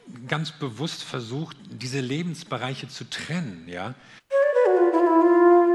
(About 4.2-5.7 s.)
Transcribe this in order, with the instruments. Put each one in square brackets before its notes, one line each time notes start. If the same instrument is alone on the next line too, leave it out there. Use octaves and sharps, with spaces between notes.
[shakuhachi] C#5
D5
B4
F#4
F4
E4
F4
E4
F4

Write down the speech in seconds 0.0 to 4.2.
ganz bewusst versucht, diese Lebensbereiche zu trennen. Ja?